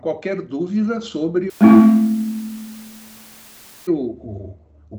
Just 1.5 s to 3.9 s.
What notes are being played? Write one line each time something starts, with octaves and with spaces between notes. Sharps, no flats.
G#3 A3 C4 E4